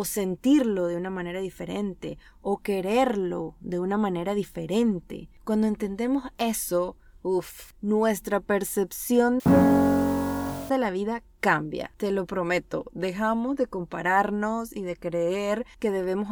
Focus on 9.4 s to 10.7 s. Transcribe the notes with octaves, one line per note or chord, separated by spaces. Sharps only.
F#1 C#4